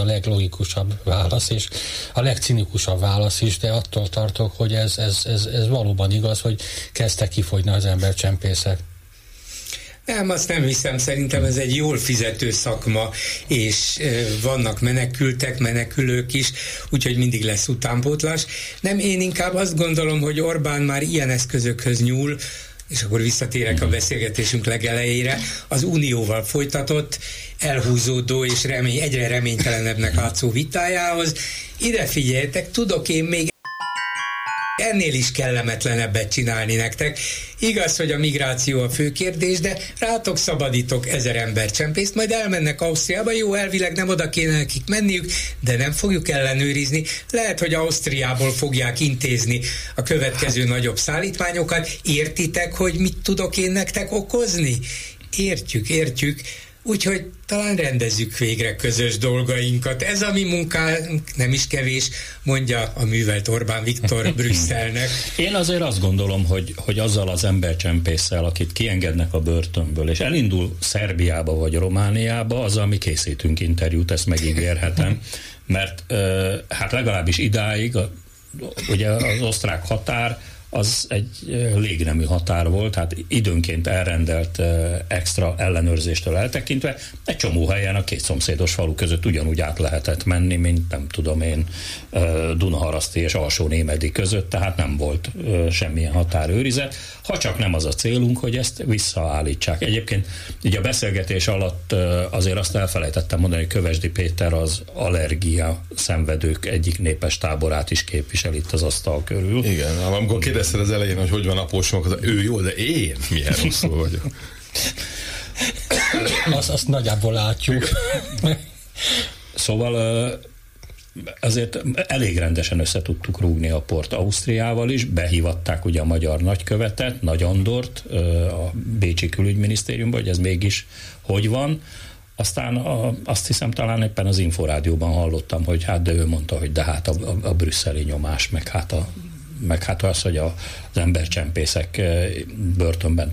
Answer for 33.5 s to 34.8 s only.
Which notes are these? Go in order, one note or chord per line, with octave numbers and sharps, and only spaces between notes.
C6 A6
G#5 B5 F6 A6 F#7
G6 A#6 B6 C#7 F7 F#7
C#6 G#6 C7 D7 F#7
A5 F#6 D#7
C#6 G6